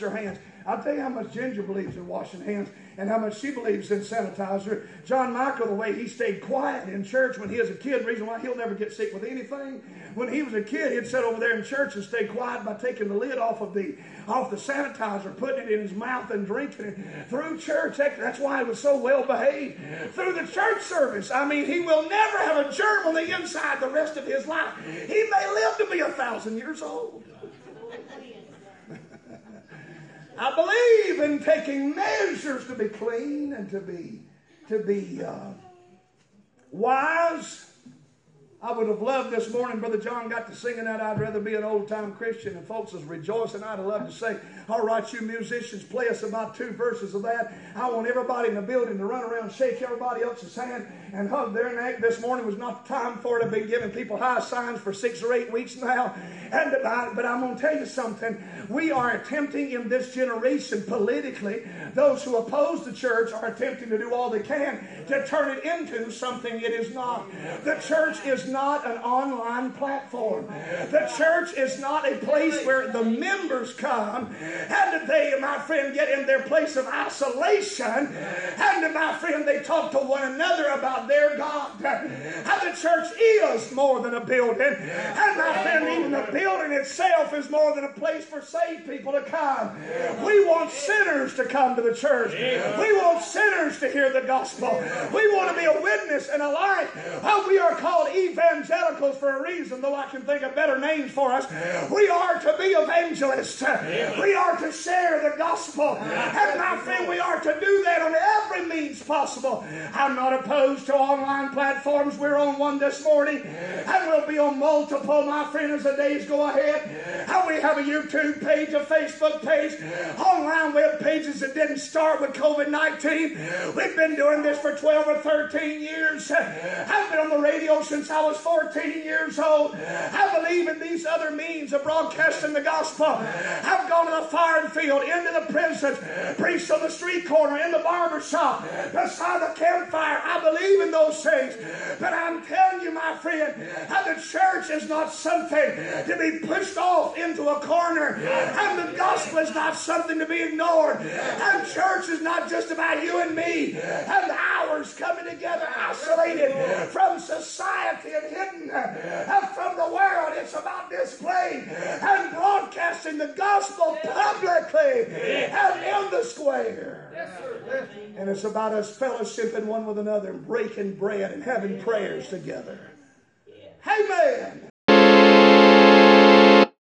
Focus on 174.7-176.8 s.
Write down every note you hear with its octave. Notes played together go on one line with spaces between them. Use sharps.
G#3 C#4 F4 A4 C5